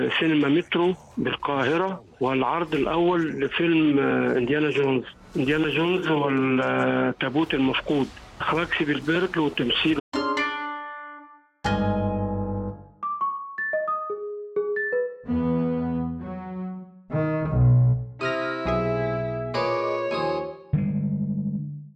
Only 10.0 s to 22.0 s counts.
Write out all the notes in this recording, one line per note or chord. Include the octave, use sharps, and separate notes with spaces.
C#4 D4 G#4 C6 F6
D4 C7 D7
G1 G#2 D#5 G#5 F6
D6
C#6
A6
D#5
D#6
G#4
G#4
A6
B4
E2 B3
F#3
D#3
B1
C3 E4 D#6 F6 A#6
B1 G#4 E5
A#2 G#4 B4 C#5 D#5 D6
D#2 F3 G#5 D#6
D3 G3 G#3